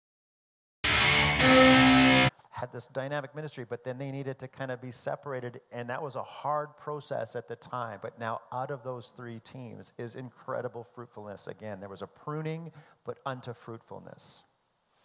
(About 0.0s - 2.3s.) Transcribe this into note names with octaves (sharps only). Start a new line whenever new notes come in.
D2
C2 C4